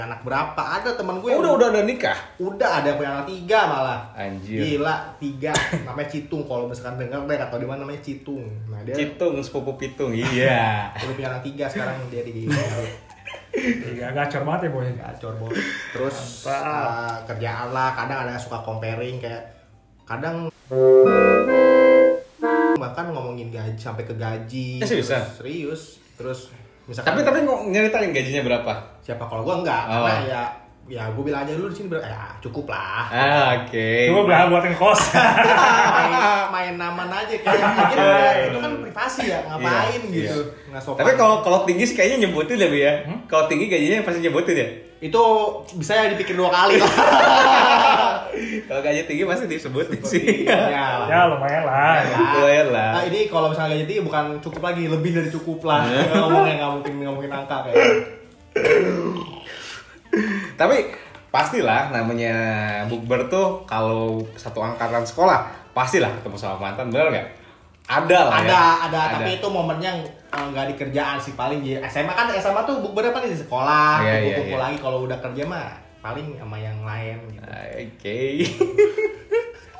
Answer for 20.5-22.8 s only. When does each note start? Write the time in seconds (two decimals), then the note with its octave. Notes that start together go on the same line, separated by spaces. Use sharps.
20.70 C3
21.05 C2 G3 A#3 B4 D#6
21.47 E2 C4 E4 C5
22.42 A#3 D#4 E4